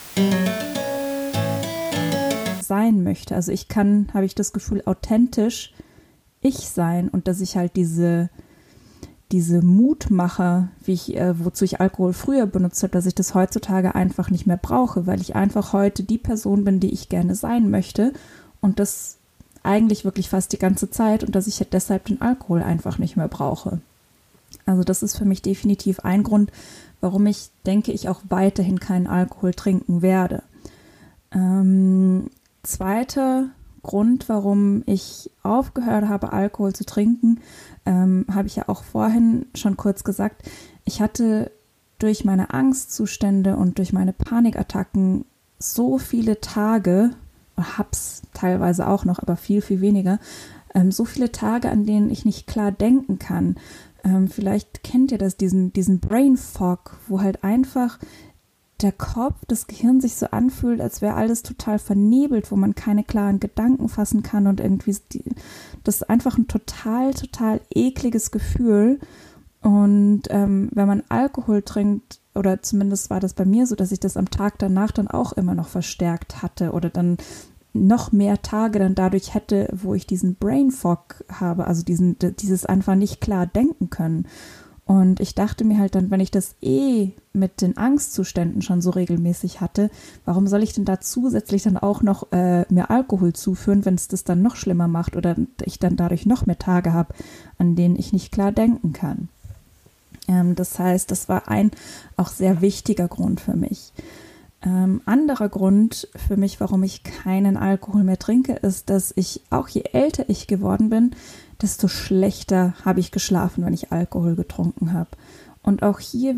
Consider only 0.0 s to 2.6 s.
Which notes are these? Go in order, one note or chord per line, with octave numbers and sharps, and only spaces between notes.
B2 G3
F#3
A3
D4
B2 C#4
A2 E3 C#4
E4
A2 E3 D4
C#4
A3
F#3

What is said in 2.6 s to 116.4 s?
sein möchte. Also ich kann, habe ich das Gefühl, authentisch ich sein und dass ich halt diese diese Mutmacher, wie ich, äh, wozu ich Alkohol früher benutzt habe, dass ich das heutzutage einfach nicht mehr brauche, weil ich einfach heute die Person bin, die ich gerne sein möchte und das eigentlich wirklich fast die ganze Zeit und dass ich deshalb den Alkohol einfach nicht mehr brauche. Also das ist für mich definitiv ein Grund, warum ich denke, ich auch weiterhin keinen Alkohol trinken werde. Ähm, zweiter Grund, warum ich aufgehört habe, Alkohol zu trinken, ähm, habe ich ja auch vorhin schon kurz gesagt. Ich hatte durch meine Angstzustände und durch meine Panikattacken so viele Tage, hab's teilweise auch noch, aber viel, viel weniger, ähm, so viele Tage, an denen ich nicht klar denken kann. Ähm, vielleicht kennt ihr das, diesen, diesen Brain Fog, wo halt einfach der Kopf, das Gehirn sich so anfühlt, als wäre alles total vernebelt, wo man keine klaren Gedanken fassen kann und irgendwie das ist einfach ein total, total ekliges Gefühl. Und ähm, wenn man Alkohol trinkt, oder zumindest war das bei mir so, dass ich das am Tag danach dann auch immer noch verstärkt hatte oder dann noch mehr Tage dann dadurch hätte, wo ich diesen Brain Fog habe, also diesen, dieses einfach nicht klar denken können. Und ich dachte mir halt dann, wenn ich das eh mit den Angstzuständen schon so regelmäßig hatte, warum soll ich denn da zusätzlich dann auch noch äh, mir Alkohol zuführen, wenn es das dann noch schlimmer macht oder ich dann dadurch noch mehr Tage habe, an denen ich nicht klar denken kann. Ähm, das heißt, das war ein auch sehr wichtiger Grund für mich. Ähm, anderer Grund für mich, warum ich keinen Alkohol mehr trinke, ist, dass ich auch je älter ich geworden bin, desto schlechter habe ich geschlafen, wenn ich Alkohol getrunken habe. Und auch hier